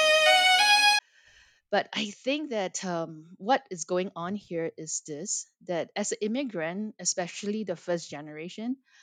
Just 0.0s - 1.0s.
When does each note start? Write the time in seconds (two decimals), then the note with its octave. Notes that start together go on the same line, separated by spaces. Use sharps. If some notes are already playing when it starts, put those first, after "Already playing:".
Already playing: D#5
0.26 F#5
0.59 G#5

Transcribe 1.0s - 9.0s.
but I think that um, what is going on here is this: that as an immigrant, especially the first generation,